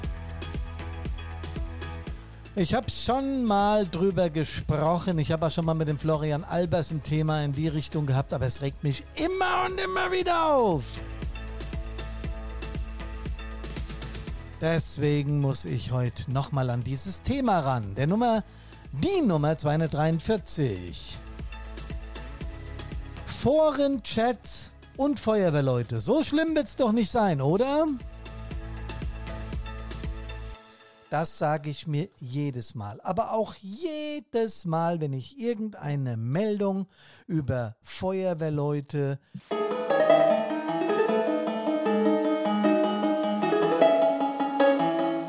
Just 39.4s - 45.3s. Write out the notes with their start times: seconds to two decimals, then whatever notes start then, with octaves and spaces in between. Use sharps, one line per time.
39.51 A3 G#4
39.71 A3 B4
39.90 D#3 C#5
40.00 D#5
40.10 D#3 E5
40.20 D#5
40.30 A3
40.50 D#4
40.68 E3
40.81 F#4
40.88 A3 G#4
40.98 A4
41.08 A3 B4
41.27 D#4
41.47 A3
41.66 D#4
41.85 G#3 A4
42.05 D#4
42.25 D#4
42.45 G#3
42.64 D#4 F#4
42.84 G#3
43.03 D#4
43.23 G#3
43.42 E3 F#4
43.52 G#4
43.62 E3 A4
43.72 B4
43.81 C#4 E5
44.02 C#4
44.20 C#4
44.40 C#4
44.60 C#4 C#5
44.79 E3
44.99 C#4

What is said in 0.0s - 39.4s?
Ich habe schon mal drüber gesprochen. Ich habe auch schon mal mit dem Florian Albers ein Thema in die Richtung gehabt, aber es regt mich immer und immer wieder auf. Deswegen muss ich heute nochmal an dieses Thema ran. Der Nummer, die Nummer 243. Foren, Chats und Feuerwehrleute. So schlimm wird's doch nicht sein, oder? Das sage ich mir jedes Mal. Aber auch jedes Mal, wenn ich irgendeine Meldung über Feuerwehrleute,